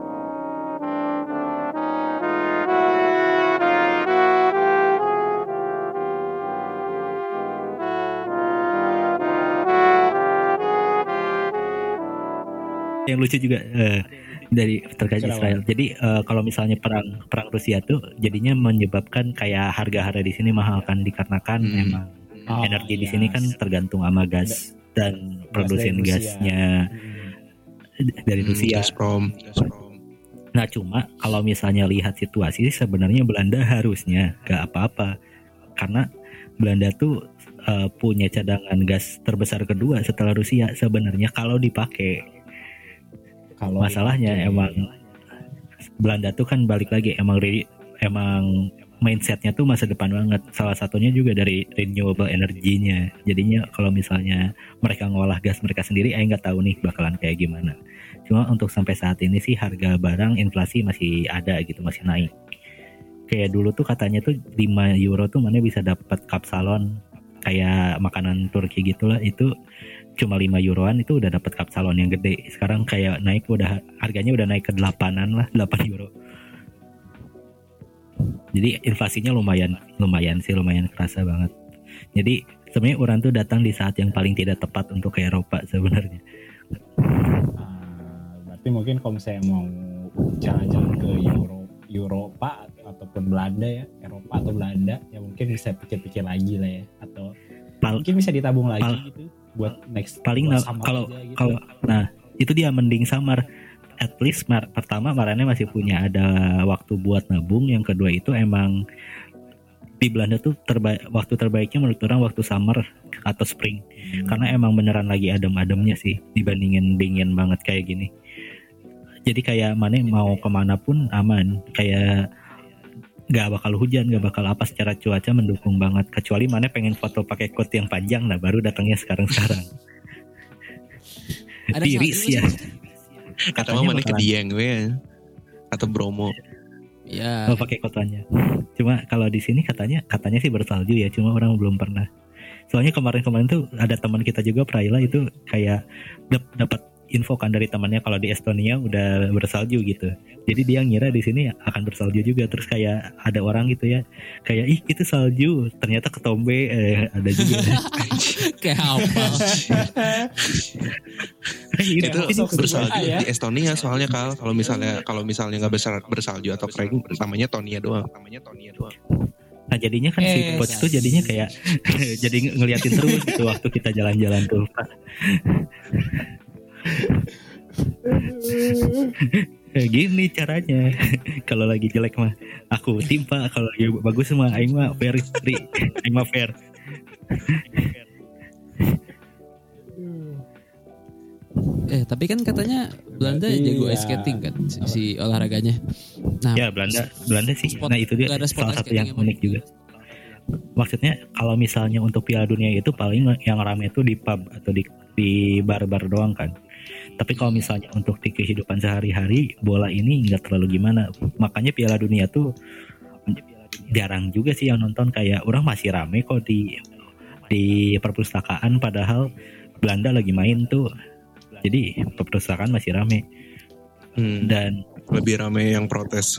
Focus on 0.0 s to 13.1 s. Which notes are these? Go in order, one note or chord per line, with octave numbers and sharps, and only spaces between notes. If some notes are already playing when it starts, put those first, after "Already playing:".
Already playing: C2 A#2 F3 G#3 B3 C#4 D#4
F2 D3 F#3
G2 E3 A3 C4 D4
D#2 D3 F#3 A3 C4 D4
A#2 G3 B3 C#4 D#4
A2 E3 G#3 B3 D#4 F4
C2 A#2 F#3 A3 E4 F#4
E2 C#3 F3
F2 C#3 F#3 A#3 D#4 F4
A#2 F3 A#3 E4 F#4
G2 E3 A3 F4 G4
C#2 C3 F3 A3 F#4 G#4
C#2 C#3 E3 A3 F4 G4
D#2 D#3 F#3 B3 F4 G4
G2 D#3 F#3 B3
F#2 D3 F3 A#3
G2 D#3 G#3 B3
A2 F#3 A3 E4 F#4
C#2 B2 G3 D#4 F4
G2 D#3 G3 B3
D2 C3 D#3 G3 D#4 F4
G2 D3 F#3 A3 E4 F#4
F2 C3 D#3 G3 F4 G4
G2 D#3 F#3 B3 F#4 G#4
E2 C#3 F3 G#3 F4 G4
F2 C#3 F3 G#3 F#4 G#4
E2 B2 F#3 A3 D4 E4
E2 B2 G3 A#3 D4 E4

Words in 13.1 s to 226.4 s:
yang lucu juga eh, dari terkait? Israel. Jadi eh, kalau misalnya perang perang Rusia tuh jadinya menyebabkan kayak harga-harga di sini mahal kan dikarenakan Hmm. emang oh, energi di iya. sini kan tergantung sama gas dan produsen dari Rusia. gasnya Hmm. dari Hmm, Rusia. Gazprom. Gazprom. Nah cuma kalau misalnya lihat situasi sebenarnya Belanda harusnya gak apa-apa karena Belanda tuh eh, punya cadangan gas terbesar kedua setelah Rusia sebenarnya kalau dipakai Kalau masalahnya dipakai- emang Belanda tuh kan balik lagi emang emang mindsetnya tuh masa depan banget. Salah satunya juga dari renewable energinya jadinya kalau misalnya mereka ngolah gas mereka sendiri eh nggak tahu nih bakalan kayak gimana. Cuma untuk sampai saat ini sih harga barang inflasi masih ada gitu masih naik. Kayak dulu tuh katanya tuh 5 euro tuh mana bisa dapat cup salon kayak makanan Turki gitulah. Itu cuma 5 euroan itu udah dapat cup salon yang gede. Sekarang kayak naik udah harganya udah naik ke 8an lah 8 euro jadi inflasinya lumayan lumayan sih lumayan kerasa banget. Jadi sebenarnya orang tuh datang di saat yang paling tidak tepat untuk ke Eropa sebenarnya. Ah, berarti mungkin kalau misalnya mau jalan-jalan ke Euro, Eropa ataupun Belanda ya, Eropa atau Belanda, ya mungkin bisa pikir-pikir lagi lah ya, atau Pal- mungkin bisa ditabung lagi pal- gitu buat next paling buat kalau aja gitu. kalau nah itu dia mending samar at least mar- pertama Marane masih punya ada waktu buat nabung. Yang kedua itu emang di Belanda tuh terbaik waktu terbaiknya menurut orang waktu summer atau spring. Hmm. karena emang beneran lagi adem-ademnya sih dibandingin dingin banget kayak gini. Jadi kayak mana mau ke mana pun aman. Kayak nggak bakal hujan nggak bakal apa secara cuaca mendukung banget. Kecuali mana pengen foto pakai coat yang panjang nah baru datangnya sekarang sekarang tiris ya Katanya mana ke Dieng we ya. Atau Bromo. Ya. oh, pakai kotanya cuma kalau di sini katanya katanya sih bersalju ya cuma orang belum pernah soalnya kemarin-kemarin tuh ada teman kita juga Praila itu kayak dap- dapat info kan dari temannya kalau di Estonia udah bersalju gitu jadi dia ngira di sini akan bersalju juga terus kayak ada orang gitu ya kayak ih itu salju ternyata ketombe eh, ada juga Kayak apa? Ini itu bersalju ya. di Estonia soalnya kal kalau misalnya kalau misalnya nggak besar bersalju atau kering namanya Tonia doang namanya Tonia doang Nah jadinya kan si Eh, coach tuh jadinya kayak jadi ng- ngeliatin terus gitu waktu kita jalan-jalan tuh. Gini caranya. kalau lagi jelek mah aku timpa, kalau lagi bagus mah aing mah fair free. aing mah fair. Eh tapi kan katanya Belanda Berarti jago ya. ice skating kan si, si olahraganya. Nah, Ya Belanda, Belanda sih. Spot- nah itu dia salah satu yang unik juga. Maksudnya kalau misalnya untuk Piala Dunia itu paling yang rame itu di pub atau di di bar-bar doang kan. Tapi kalau misalnya untuk di kehidupan sehari-hari bola ini nggak terlalu gimana. Makanya Piala Dunia tuh jarang juga sih yang nonton kayak orang masih rame kok di di perpustakaan padahal Belanda lagi main tuh. Jadi perpustakaan masih rame. Hmm, dan lebih rame yang protes